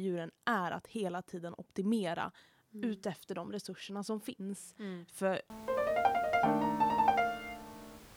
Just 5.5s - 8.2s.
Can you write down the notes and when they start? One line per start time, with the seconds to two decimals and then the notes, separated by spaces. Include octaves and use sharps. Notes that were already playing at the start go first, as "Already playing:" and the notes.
Already playing: A3
5.68 C5
5.77 D5
5.87 D#5
5.96 F5
6.05 G5
6.15 F5
6.24 D#5
6.33 F5
6.43 D#3 A3 D4 G5
6.61 A#5
6.80 A5
6.90 A#5
6.98 A5
7.08 G5
7.17 F5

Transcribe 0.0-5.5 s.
djuren är att hela tiden optimera Mm. utefter de resurserna som finns. Mm. För